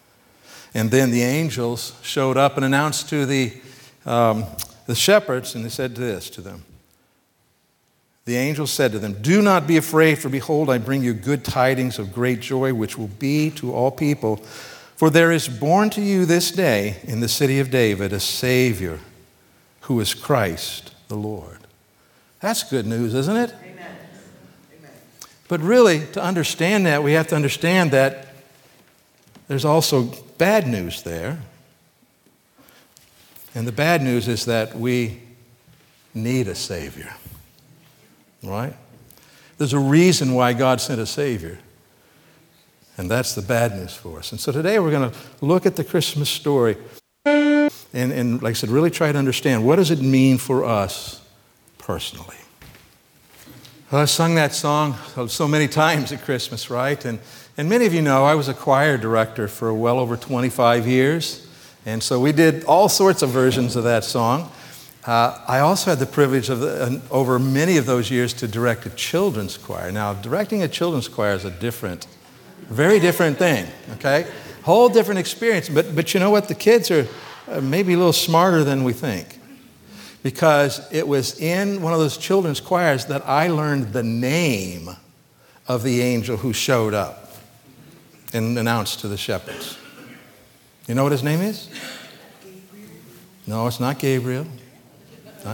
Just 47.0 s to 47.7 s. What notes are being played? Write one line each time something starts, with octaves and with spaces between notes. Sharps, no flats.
D4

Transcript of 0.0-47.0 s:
And then the angels showed up and announced to the, um, the shepherds, and they said this to them. The angels said to them, Do not be afraid, for behold, I bring you good tidings of great joy, which will be to all people. For there is born to you this day in the city of David a Savior who is Christ the Lord. That's good news, isn't it? Amen. But really, to understand that, we have to understand that there's also bad news there. And the bad news is that we need a Savior. Right? There's a reason why God sent a Savior. And that's the bad news for us. And so today we're going to look at the Christmas story